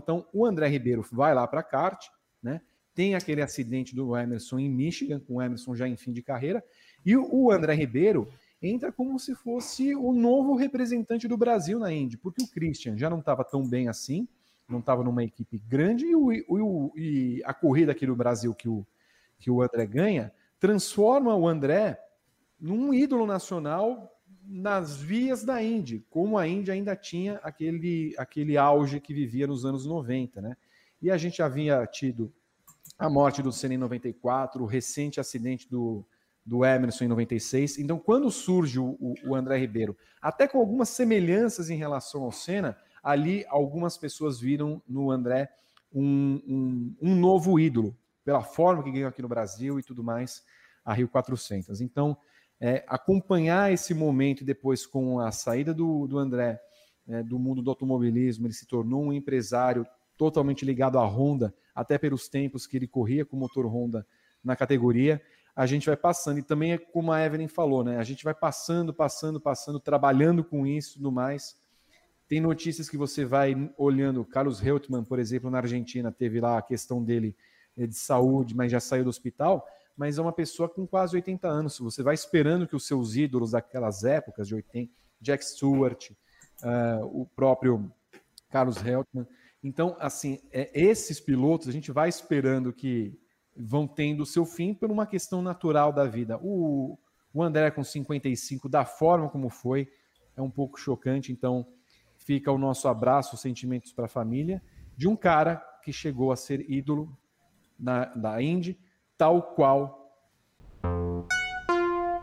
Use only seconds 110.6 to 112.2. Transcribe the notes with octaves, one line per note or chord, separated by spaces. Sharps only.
F2
F#5
F4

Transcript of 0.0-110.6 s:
Então o André Ribeiro vai lá para a kart, né? Tem aquele acidente do Emerson em Michigan, com o Emerson já em fim de carreira, e o André Ribeiro entra como se fosse o novo representante do Brasil na Indy, porque o Christian já não estava tão bem assim, não estava numa equipe grande, e, o, o, e, a corrida aqui no Brasil que o, que o André ganha transforma o André num ídolo nacional nas vias da Indy, como a Indy ainda tinha aquele, aquele auge que vivia nos anos 90, né? E a gente havia tido a morte do Senna em 94, o recente acidente do, do Emerson em 96. Então, quando surge o, o, André Ribeiro, até com algumas semelhanças em relação ao Senna, ali algumas pessoas viram no André um, um, um novo ídolo, pela forma que ganhou aqui no Brasil e tudo mais, a Rio 400. Então, é, acompanhar esse momento depois com a saída do, do André é, do mundo do automobilismo, ele se tornou um empresário totalmente ligado à Honda, até pelos tempos que ele corria com o motor Honda na categoria, a gente vai passando. E também é como a Evelyn falou, né? A gente vai passando, passando, passando, trabalhando com isso e tudo mais. Tem notícias que você vai olhando. Carlos Reutemann, por exemplo, na Argentina, teve lá a questão dele eh, de saúde, mas já saiu do hospital. Mas é uma pessoa com quase 80 anos. Você vai esperando que os seus ídolos daquelas épocas, de 80, Jack Stewart, uh, o próprio Carlos Reutemann. Então, assim, é, esses pilotos a gente vai esperando que vão tendo o seu fim por uma questão natural da vida. O, o André com 55, da forma como foi, é um pouco chocante. Então, fica o nosso abraço, sentimentos para a família, de um cara que chegou a ser ídolo na, da Indy, tal qual,